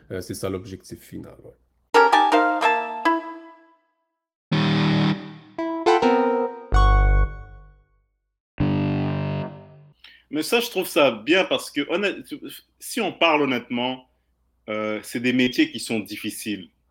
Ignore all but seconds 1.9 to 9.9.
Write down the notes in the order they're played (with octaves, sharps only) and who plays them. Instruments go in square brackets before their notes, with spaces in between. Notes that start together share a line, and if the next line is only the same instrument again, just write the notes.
[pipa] C#4 G4 A4 A#4
D#4 G4 G#5 A5
D#4 A#4 C5 F5
A3 A#3 E5 A5
E4
[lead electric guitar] D#3 G3
[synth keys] E4
F4 A4 F#5 G5 B5
B3 C4 A#4
G1 F#5 C#6
[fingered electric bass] G2 D3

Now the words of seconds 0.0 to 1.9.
c'est ça l'objectif final. Ouais.